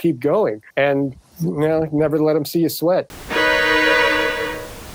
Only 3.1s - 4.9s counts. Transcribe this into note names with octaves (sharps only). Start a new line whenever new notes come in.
D#4 A#4 B4 C#5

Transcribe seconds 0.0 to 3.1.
keep going, and you know, never let them see you sweat.